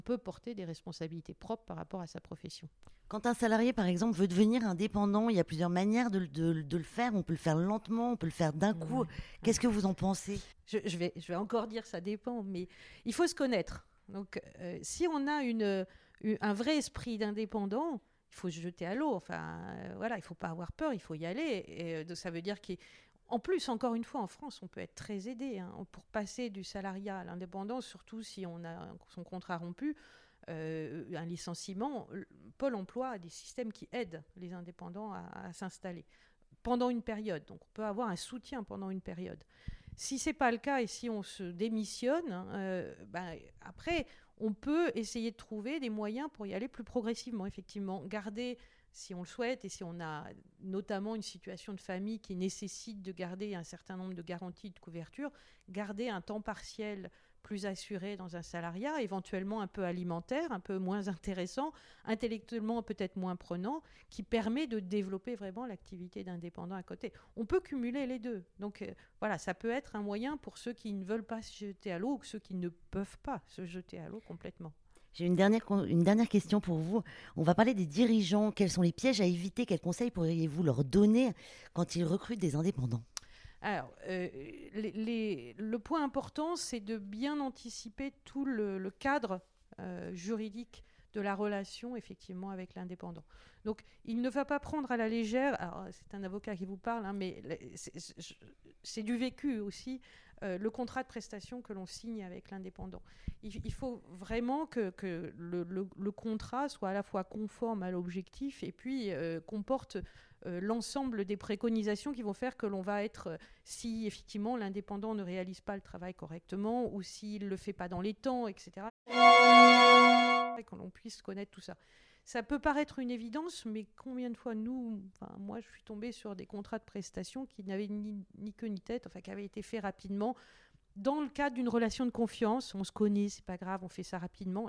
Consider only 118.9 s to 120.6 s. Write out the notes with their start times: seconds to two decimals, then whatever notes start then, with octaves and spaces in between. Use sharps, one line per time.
119.12 B3 F5 C#6